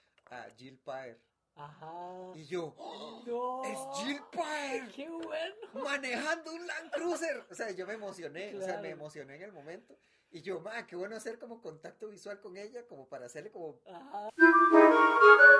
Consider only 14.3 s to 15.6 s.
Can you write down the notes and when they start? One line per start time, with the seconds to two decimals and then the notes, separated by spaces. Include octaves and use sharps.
14.38 E4 F4 G6
14.53 D6
14.70 D#4 E4 G4 G#4
14.88 A#4 C#6
15.20 G#4 C#6 D#6 F6
15.38 C#5 D5 F#6